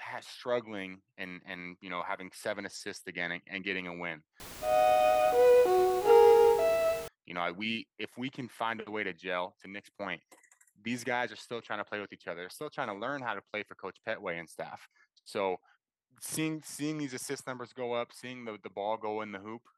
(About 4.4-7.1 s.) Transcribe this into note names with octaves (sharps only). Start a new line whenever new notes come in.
D#5 F#5
B4
F#4
G#4 A#4
E5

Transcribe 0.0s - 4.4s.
struggling and and you know having seven assists again and, and getting a win.